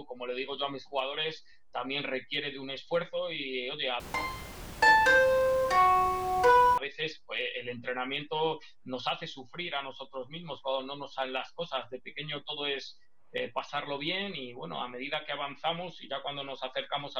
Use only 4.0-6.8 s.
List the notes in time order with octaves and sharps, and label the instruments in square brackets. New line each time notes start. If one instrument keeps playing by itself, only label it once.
[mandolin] C6
A5
C5
F#4
B4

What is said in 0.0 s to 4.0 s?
como le digo yo a mis jugadores, también requiere de un esfuerzo y, oye, a